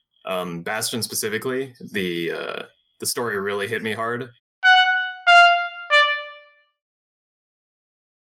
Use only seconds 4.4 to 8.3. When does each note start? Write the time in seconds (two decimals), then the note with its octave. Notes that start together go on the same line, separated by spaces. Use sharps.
4.64 F#5
5.27 F5
5.91 D5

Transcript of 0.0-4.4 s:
Um, Bastion specifically, the uh, the story really hit me hard.